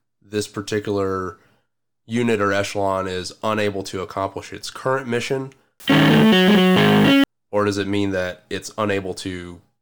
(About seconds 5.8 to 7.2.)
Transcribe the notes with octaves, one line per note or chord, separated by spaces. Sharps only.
G#2 D#3 C#4
A3
F#3
G#3
F#3
G#2 D#3 G#3
C#4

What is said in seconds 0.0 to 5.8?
this particular unit or echelon is unable to accomplish its current mission,